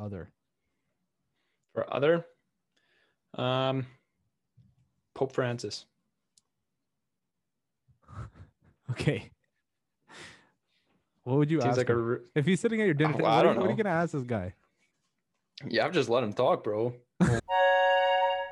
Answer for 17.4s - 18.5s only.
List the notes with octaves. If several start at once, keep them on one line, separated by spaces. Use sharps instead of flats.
C#5 F#5 A#5